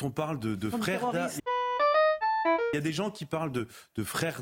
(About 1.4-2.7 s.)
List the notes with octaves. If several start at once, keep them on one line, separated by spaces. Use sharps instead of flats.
B4
D5
D#5
A5
E4
A#4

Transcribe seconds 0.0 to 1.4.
on parle de, frères d'armes, il